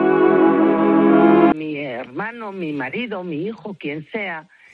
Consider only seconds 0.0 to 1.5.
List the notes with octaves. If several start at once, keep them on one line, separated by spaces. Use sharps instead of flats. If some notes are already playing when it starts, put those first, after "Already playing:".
Already playing: E3 G#3 C#4 E4 F#4
F4